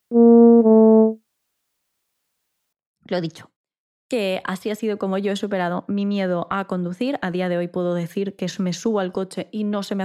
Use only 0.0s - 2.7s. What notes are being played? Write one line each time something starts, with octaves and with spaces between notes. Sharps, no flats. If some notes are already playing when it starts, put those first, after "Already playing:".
A#3
A3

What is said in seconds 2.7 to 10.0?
lo he dicho que así ha sido como yo he superado mi miedo a conducir. A día de hoy puedo decir que me subo al coche y no se me